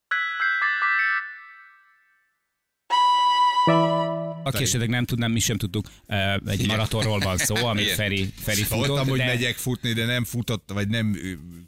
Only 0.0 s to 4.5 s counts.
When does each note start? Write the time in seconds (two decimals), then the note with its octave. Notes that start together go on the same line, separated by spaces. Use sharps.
0.11 E6 F#6 G#6 B6
0.40 E6 G6 C7
0.62 D6 G#6 A6 C7
0.82 D6 B6
0.99 C#7
2.91 B5
3.67 E3 D5 E5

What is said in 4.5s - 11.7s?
valaki esetleg nem tudná, mi sem tudtuk, egy maratonról van szó, amit Igen. Feri, Feri Voltam, futott, hogy de megyek futni, de nem futott, vagy nem